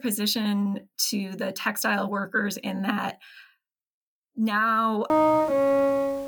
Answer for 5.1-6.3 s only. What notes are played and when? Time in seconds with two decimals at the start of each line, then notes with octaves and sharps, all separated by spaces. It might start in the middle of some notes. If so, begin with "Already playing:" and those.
Already playing: D#4
5.51 C#4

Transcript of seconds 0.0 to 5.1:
position to the textile workers in that now